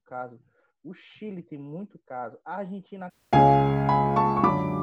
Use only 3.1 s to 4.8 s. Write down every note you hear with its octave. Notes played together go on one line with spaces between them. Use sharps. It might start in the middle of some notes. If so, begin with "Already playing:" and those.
C#2 C#3 G#3 C#4 F5 G#5
G#5 B5
A5 C#6
C#6
F#2 D3 F#3 B5 D6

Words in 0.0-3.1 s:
caso. O Chile tem muito caso. A Argentina